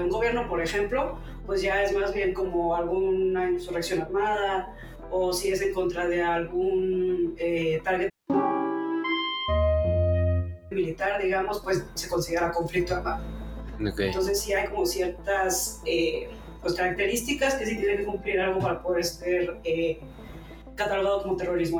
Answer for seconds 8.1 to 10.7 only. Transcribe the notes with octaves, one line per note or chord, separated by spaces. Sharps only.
C#4 E4 G4
C6
D#2 D#5
F2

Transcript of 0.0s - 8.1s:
un gobierno, por ejemplo, pues ya es más bien como alguna insurrección armada, o si es en contra de algún eh, target